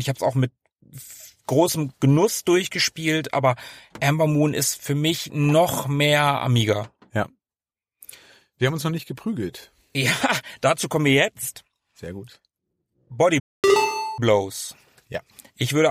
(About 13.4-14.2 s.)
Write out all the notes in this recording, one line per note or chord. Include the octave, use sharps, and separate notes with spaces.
G4
G#4
A5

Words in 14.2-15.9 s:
Blows. Ja. Ich würde